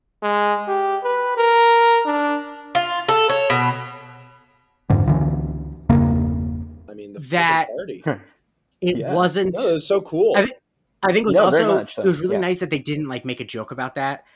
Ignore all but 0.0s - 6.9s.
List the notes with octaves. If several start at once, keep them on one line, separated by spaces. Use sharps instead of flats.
G#3
G4
B4
A#4
D4
F4
A4
C#5
B2
F2 G#2 D3
C#2 D3 E3
G1 E2 C#3 A#3